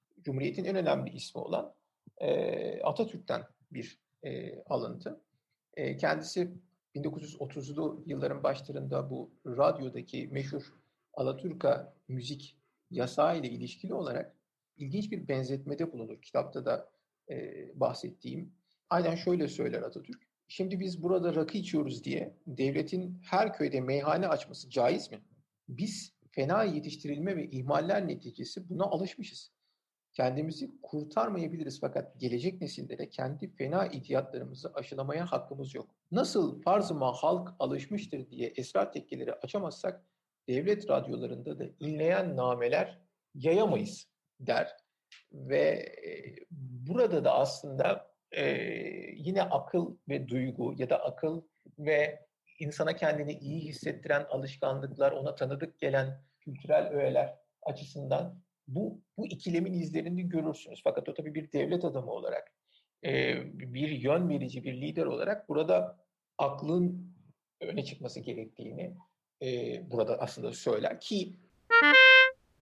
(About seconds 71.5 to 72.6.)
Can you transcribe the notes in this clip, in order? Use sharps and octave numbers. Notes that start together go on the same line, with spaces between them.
A#4
D4
C5